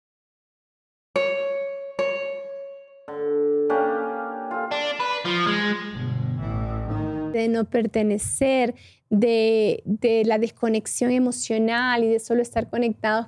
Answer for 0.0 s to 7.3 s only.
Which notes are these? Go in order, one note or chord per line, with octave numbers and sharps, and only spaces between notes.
C#5
C#5
D3
A#3 C#4 D4 G4
F4 A4
D4
B4
F3
G#3
G1 B2
A1 E3
D#3 D#4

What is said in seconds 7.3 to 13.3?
de no pertenecer, de, de, la desconexión emocional y de solo estar conectados